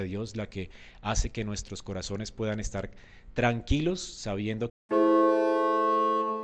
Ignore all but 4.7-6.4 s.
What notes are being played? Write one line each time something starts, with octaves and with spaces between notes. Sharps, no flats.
A3 E4 G#4 C5